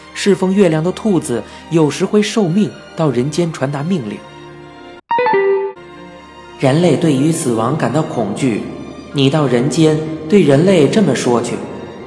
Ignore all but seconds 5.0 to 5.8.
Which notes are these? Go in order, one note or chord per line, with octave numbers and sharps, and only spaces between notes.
A#5
B4
A5
G4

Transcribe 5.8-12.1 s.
人类对于死亡感到恐惧，你到人间对人类这么说去：